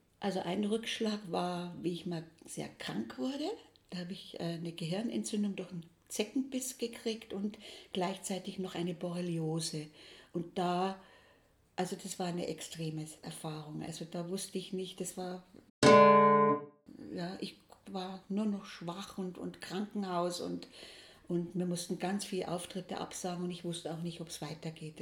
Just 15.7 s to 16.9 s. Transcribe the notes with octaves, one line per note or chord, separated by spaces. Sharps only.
D3 G#3